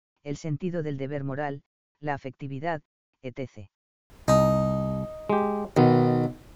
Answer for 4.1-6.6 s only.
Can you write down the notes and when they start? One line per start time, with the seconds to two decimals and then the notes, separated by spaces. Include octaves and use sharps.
4.28 C2 D#4
5.30 G#3 G4
5.77 B1 D#3 B3